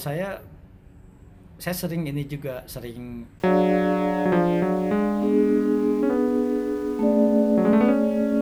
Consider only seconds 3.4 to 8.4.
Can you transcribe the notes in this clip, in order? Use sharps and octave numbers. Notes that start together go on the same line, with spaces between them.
F#3 D4 G#4 D5 F5
F#3
F3
F#3
G#3
B3 D4 G#4
C#4
B3
A3 C#4 G#4 D5
F#3
G#3
A3
B3
C#4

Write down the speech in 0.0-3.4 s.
saya saya sering ini juga sering